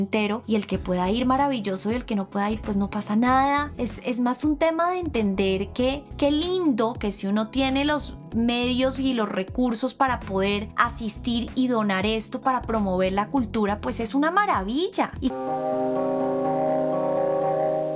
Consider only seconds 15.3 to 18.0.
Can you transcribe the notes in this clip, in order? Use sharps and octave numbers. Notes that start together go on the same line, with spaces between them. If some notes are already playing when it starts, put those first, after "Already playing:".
Already playing: C3
D#3
C3
F#3
C3
D#3
C3
F#3
C3
D#3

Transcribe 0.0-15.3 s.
entero. Y el que pueda ir maravilloso y el que no pueda ir, pues no pasa nada. Es, es más un tema de entender que qué lindo que si uno tiene los medios y los recursos para poder asistir y donar esto para promover la cultura, pues es una maravilla. Y